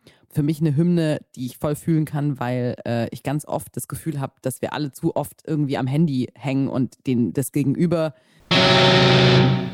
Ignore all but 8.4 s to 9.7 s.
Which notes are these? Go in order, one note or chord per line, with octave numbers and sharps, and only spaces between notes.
C3 F#3